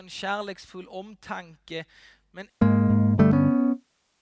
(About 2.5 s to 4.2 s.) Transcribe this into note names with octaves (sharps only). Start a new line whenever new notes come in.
G#2 G#3 A#3
G#2
G2 D3 G3 A3
B3 C#4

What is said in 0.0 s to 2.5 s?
en kärleksfull omtanke, men